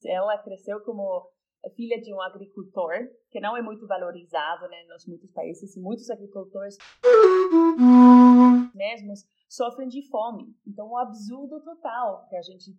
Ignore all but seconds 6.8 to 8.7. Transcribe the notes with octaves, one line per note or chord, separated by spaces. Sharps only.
B4
A4
F#4
E4
B3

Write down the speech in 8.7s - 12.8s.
mesmos sofrem de fome. Então, o absurdo total que a gente